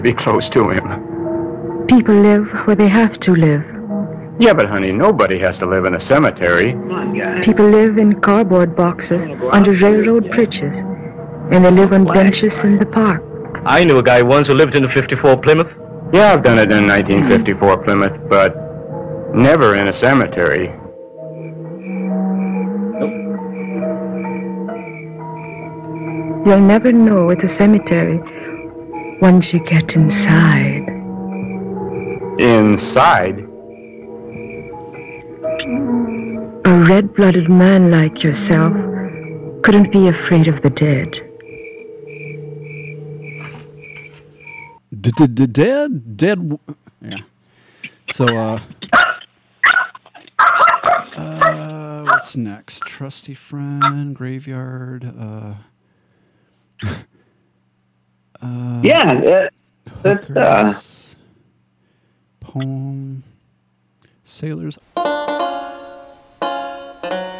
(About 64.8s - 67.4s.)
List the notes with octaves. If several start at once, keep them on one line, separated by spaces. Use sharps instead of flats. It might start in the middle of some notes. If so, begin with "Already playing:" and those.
F4
D4
D4
C#4 F4
C#4 F4
F3
F#3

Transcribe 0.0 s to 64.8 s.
be close to him. People live where they have to live. Yeah, but honey, nobody has to live in a cemetery. People live in cardboard boxes under railroad bridges, and they live on benches in the park. I knew a guy once who lived in a 54 Plymouth. Yeah, I've done it in 1954 Plymouth, but never in a cemetery. You'll never know it's a cemetery once you get inside. Inside? A red blooded man like yourself couldn't be afraid of the dead. D-d-d- Dead, dead. Yeah. So, uh, uh, what's next? Trusty friend, graveyard. Uh, uh, Yeah, that, that's uh, poem, sailors.